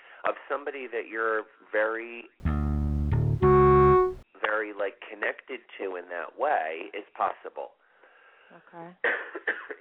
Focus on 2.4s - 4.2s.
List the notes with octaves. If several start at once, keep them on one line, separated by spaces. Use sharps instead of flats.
D2
D1
C#2 F#4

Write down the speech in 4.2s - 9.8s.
very like connected to in that way is possible. Okay.